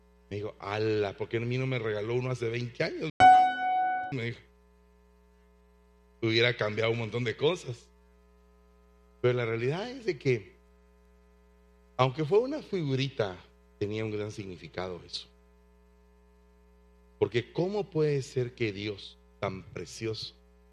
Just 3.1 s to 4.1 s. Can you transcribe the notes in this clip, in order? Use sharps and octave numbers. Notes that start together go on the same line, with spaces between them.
F#5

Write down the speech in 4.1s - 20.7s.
Me dijo. Hubiera cambiado un montón de cosas. Pero la realidad es de que, aunque fue una figurita tenía un gran significado eso. Porque ¿cómo puede ser que Dios, tan precioso,